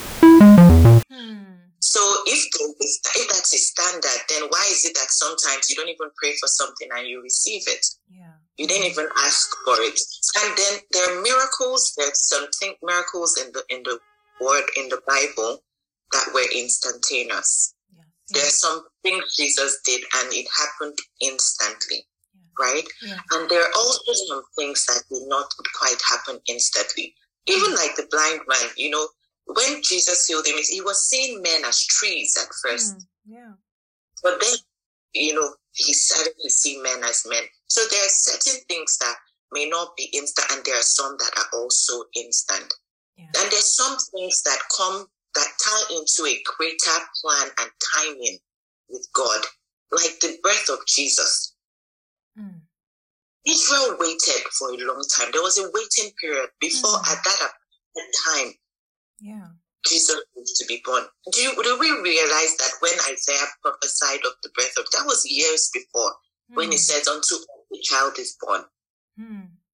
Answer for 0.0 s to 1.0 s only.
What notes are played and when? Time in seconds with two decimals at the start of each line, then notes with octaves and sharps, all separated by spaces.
0.23 E4
0.40 G#3
0.58 F3
0.69 E2
0.85 A#2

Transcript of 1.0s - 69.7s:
hmm, So if is, if that's a standard, then why is it that sometimes you don't even pray for something and you receive it? yeah, You didn't even ask for it. And then there are miracles. There's something miracles in the in the word in the Bible that were instantaneous. yeah, There are some things Jesus did and it happened instantly, yeah, right? And there are also some things that did not quite happen instantly. Even like the blind man, you know, when Jesus healed him, he was seeing men as trees at first. hmm, yeah, But then, you know, he started to see men as men. So there are certain things that may not be instant, and there are some that are also instant. yeah, And there's some things that come that tie into a greater plan and timing with God, like the birth of Jesus. hmm, Israel waited for a long time. There was a waiting period before Mm. at that time yeah, Jesus was to be born. Do you do we realize that when Isaiah prophesied of the birth of that was years before when he hmm, says unto the child is born. hmm,